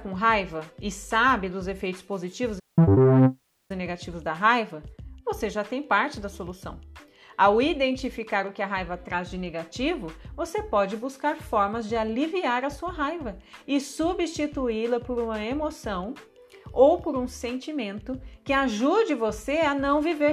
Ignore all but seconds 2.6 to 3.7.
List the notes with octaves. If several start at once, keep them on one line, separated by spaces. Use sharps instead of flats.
E3
G2
C3